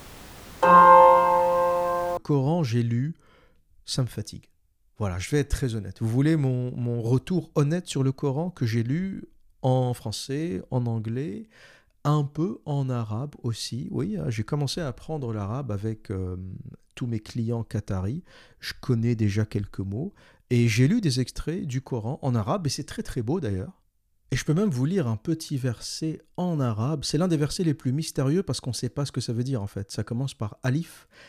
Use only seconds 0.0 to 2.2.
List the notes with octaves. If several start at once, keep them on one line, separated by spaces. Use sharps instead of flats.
F3 C5 A#5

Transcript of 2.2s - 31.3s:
Coran, j'ai lu, ça me fatigue. Voilà, je vais être très honnête. Vous voulez mon, retour honnête sur le Coran que j'ai lu en français, en anglais, un peu en arabe aussi? Oui, j'ai commencé à apprendre l'arabe avec euh, tous mes clients qataris. Je connais déjà quelques mots. Et j'ai lu des extraits du Coran en arabe, et c'est très très beau d'ailleurs. Et je peux même vous lire un petit verset en arabe. C'est l'un des versets les plus mystérieux parce qu'on ne sait pas ce que ça veut dire en fait. Ça commence par alif,